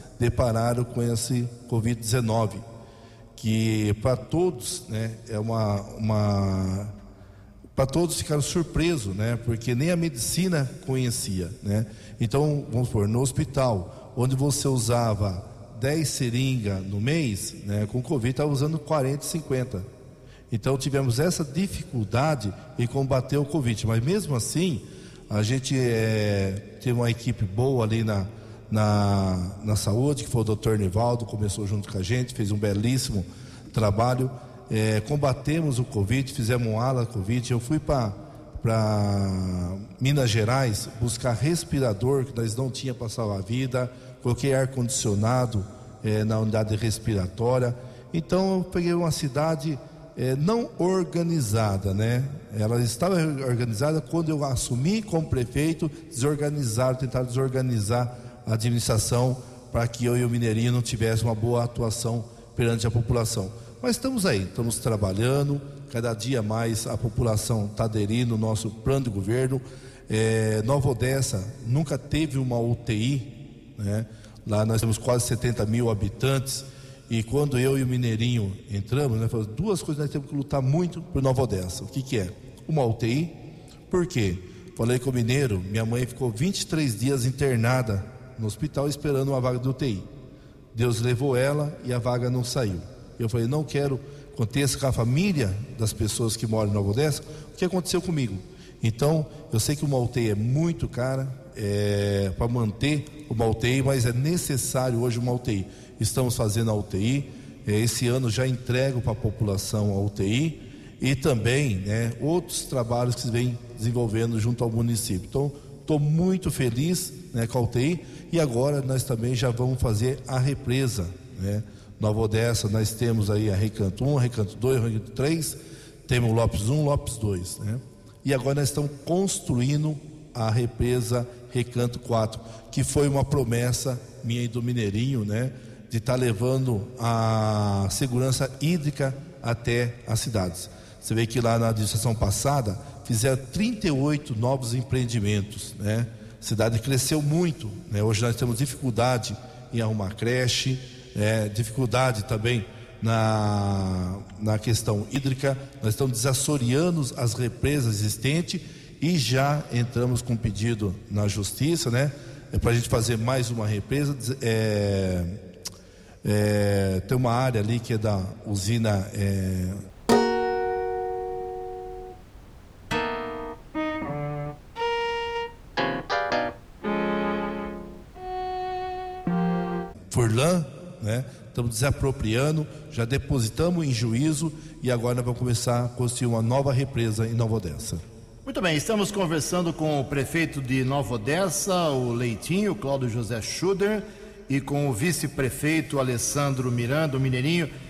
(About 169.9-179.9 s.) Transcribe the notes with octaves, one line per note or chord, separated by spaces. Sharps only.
A#3 F#4 G#4 A#4
A#3 B3 D#4 A4 E5
D#4
D3
A#4
D#2 C3 F3 C#4 B4 G#5
G4 G#4 B4 D5 F5 G5
B2 D4 D#4 D5 F5 G#5
F3 G#3 C#4 A4
F#4
F3 A#3 G4